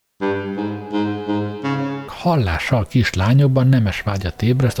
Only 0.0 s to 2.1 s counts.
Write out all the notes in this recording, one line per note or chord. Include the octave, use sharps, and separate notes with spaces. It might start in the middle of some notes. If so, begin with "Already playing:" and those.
G2
G#2
G#2
G#2
C#3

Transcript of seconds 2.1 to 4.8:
hallása a kis lányokban nemes vágyat ébreszt